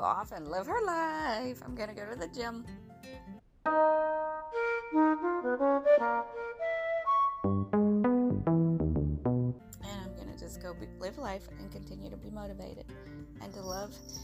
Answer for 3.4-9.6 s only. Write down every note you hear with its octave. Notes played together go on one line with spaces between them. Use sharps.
D#4
A#4
D#4
F4
B3
C#4
D5
A#3
A#4
E5
C#6
G2
G#3
B3
G1
E3
D#2
D2
B2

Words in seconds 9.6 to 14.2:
gonna just go be, live life and continue to be motivated and to love